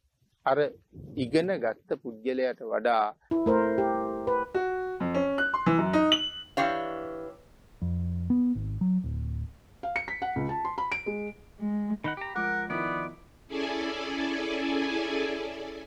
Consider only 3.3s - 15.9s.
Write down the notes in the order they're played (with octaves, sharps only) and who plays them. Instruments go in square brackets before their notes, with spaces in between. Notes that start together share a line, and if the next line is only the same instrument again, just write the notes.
[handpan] E4
A3 A#4 C5
G4
B4
[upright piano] F#4
F2
C#4
F#6
C6
E3
F#2
D#4
F#7
[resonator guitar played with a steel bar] E3 D4 G4 C#5 F5
[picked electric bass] F2
B3
G#1
F#3
D1
[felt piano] F5
C#7
B6
F#5
C#2
A5
C6
B5
D7
G#3
[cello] G#3
[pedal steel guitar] D#3 D#4 F#5 [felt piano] B5
[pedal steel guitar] G4 A#5
[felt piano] F3 G#3 D6 [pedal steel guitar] A#4 [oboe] F#5
[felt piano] D#3 F3 E4 [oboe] B3 [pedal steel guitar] D5
[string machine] C#4 E4 G#4 A4 D5 G#5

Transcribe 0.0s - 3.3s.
අර ඉගෙන ගත්ත පුද්ගලයාට වඩා